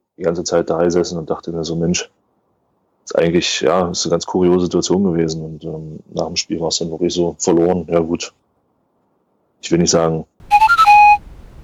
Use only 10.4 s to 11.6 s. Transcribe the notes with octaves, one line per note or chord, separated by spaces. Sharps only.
G#5
A5
F6
E6
G#5